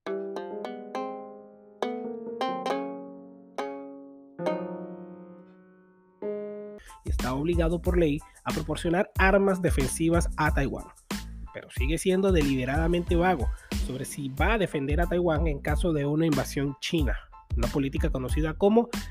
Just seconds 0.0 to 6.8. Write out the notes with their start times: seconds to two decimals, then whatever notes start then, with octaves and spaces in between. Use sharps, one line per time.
0.06 E3 G3
0.36 F3
0.51 G#3
0.65 B3
0.94 G#3 C4
1.82 A3 B3
2.04 A#3
2.26 A#3
2.41 C4
2.48 F#3
2.66 C4
2.70 C#3 C#4
3.58 C#3 C#4
4.39 F3
4.46 D#3 F#3 D#4
6.22 G#3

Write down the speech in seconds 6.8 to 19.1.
y está obligado por ley a proporcionar armas defensivas a Taiwán. pero sigue siendo deliberadamente vago sobre si va a defender a Taiwán en caso de una invasión china, una política conocida como